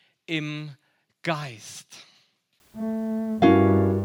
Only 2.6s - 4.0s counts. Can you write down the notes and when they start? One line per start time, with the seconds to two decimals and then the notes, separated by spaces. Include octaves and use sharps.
2.77 A3
3.42 G2 C#4 E4 F#4 A#4 F5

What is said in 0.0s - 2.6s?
im Geist.